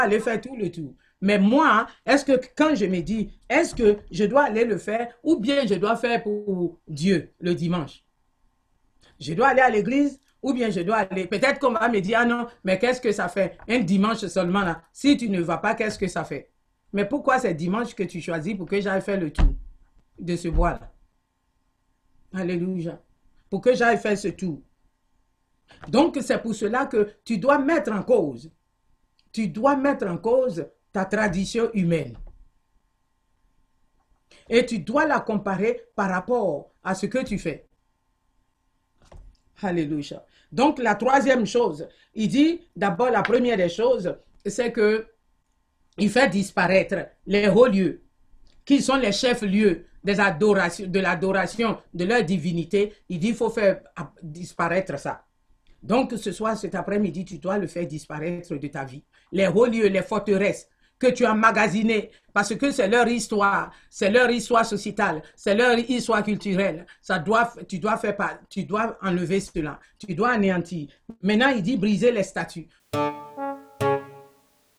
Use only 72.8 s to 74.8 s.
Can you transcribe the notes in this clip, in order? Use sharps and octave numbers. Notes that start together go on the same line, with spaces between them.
D3 D4
C#4
C#3 C#4